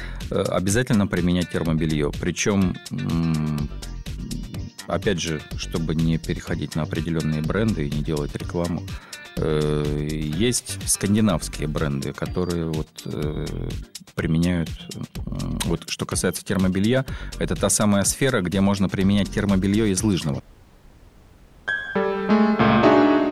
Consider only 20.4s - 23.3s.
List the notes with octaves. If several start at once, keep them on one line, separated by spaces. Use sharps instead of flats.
G6 G#6
G3 A4
G#3 A3
C#2 A#2 A3
D4 D#4 F#4 G#4 E5